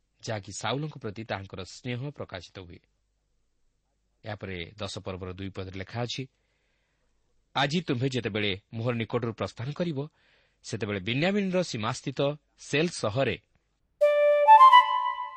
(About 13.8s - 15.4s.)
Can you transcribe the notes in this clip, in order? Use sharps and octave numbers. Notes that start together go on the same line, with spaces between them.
D5
A5
C6
B5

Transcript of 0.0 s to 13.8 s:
ଯାହାକି ସାଉଲଙ୍କ ପ୍ରତି ତାହାଙ୍କର ସ୍ନେହ ପ୍ରକାଶିତ ହୁଏ। ଏହାପରେ ଦଶ ପର୍ବର ଦୁଇ ପଦରେ ଲେଖା ଅଛି ଆଜି ତୁମ୍ଭେ ଯେତେବେଳେ ମୋହର ନିକଟରୁ ପ୍ରସ୍ଥାନ କରିବ ସେତେବେଳେ ବିନ୍ୟାମିନ୍ର ସୀମାସ୍ଥିତ ସେଲ୍ ସହରରେ